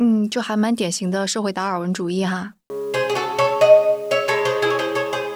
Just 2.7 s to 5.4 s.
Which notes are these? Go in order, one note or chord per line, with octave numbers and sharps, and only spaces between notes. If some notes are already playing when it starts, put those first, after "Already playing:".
Already playing: C#3 G#3
G#4 C5
G#4
F#4 A4
A4 C#5
D#5 F#5
C#5 E5
A2 G#3 A4 C#5
G#4 C5
E4 G#4
C#5
G#4 C5
A4 C#5
G#4 C5